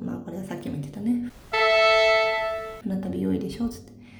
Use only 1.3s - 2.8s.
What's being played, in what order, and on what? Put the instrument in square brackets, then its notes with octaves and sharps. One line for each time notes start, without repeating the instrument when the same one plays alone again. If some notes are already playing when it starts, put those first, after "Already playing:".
[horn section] A4 E5